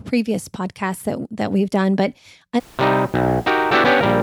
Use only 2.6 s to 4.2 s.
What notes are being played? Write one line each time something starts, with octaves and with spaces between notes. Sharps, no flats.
C3 G3 D#4
B1
D#4 F#4 G4 A#4
B3 D4 E4 F#4 G4 A4
B3 C#4 D4 G4 B4 C#5
A#1 G3 A#4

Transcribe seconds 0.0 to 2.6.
previous podcast that that we've done but i